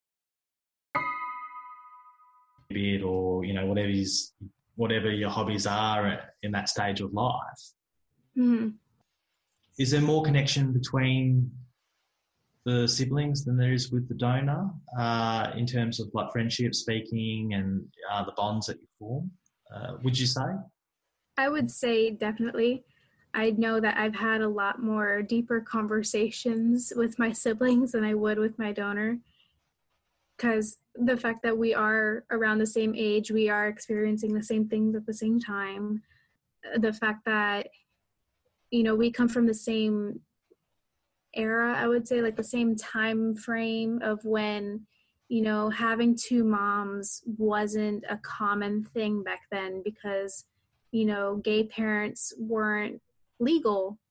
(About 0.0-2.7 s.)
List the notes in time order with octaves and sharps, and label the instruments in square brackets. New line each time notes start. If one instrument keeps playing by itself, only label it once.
[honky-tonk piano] B5 D#6 B6 C7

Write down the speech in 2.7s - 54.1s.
bit or, you know, whatever is, whatever your hobbies are in that stage of life. hmm Is there more connection between the siblings than there is with the donor uh, in terms of like friendship speaking and uh, the bonds that you form? Uh, would you say? I would say definitely. I know that I've had a lot more deeper conversations with my siblings than I would with my donor. Because the fact that we are around the same age, we are experiencing the same things at the same time. The fact that, you know, we come from the same era, I would say, like the same time frame of when, you know, having two moms wasn't a common thing back then because, you know, gay parents weren't legal